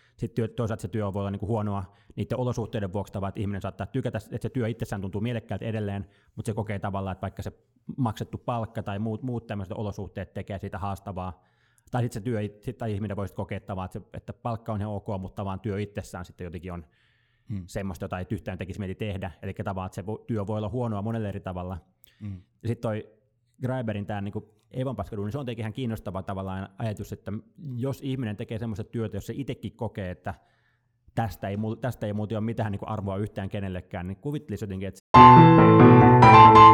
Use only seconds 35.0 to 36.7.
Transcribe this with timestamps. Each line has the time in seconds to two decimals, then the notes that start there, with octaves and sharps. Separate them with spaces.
35.14 B2 A5 C6
35.36 E3
35.58 A2
35.80 B2
36.01 B2
36.22 A2 G5 B5
36.33 A5 C6
36.45 A2
36.55 A5 C6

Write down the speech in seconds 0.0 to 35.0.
Sitten työ, toisaalta se työ voi olla niin kuin huonoa niiden olosuhteiden vuoksi, tavalla, että ihminen saattaa tykätä, että se työ itsessään tuntuu mielekkäältä edelleen, mutta se kokee tavallaan, että vaikka se maksettu palkka tai muut, muut tämmöiset olosuhteet tekee siitä haastavaa, tai sitten se työ, sit, tai ihminen voisi kokea tavallaan, että, se, että palkka on ihan ok, mutta vaan työ itsessään sitten jotenkin on hmm. semmoista, jota ei yhtään tekisi mieli tehdä. Eli tavallaan, että se työ voi olla huonoa monelle eri tavalla. Hmm. Sitten toi Greiberin tämä niin Evan niin se on tietenkin ihan kiinnostava tavallaan ajatus, että jos ihminen tekee semmoista työtä, jos se itsekin kokee, että tästä ei, tästä ei muuten ole mitään niin arvoa yhtään kenellekään, niin kuvittelisi jotenkin, että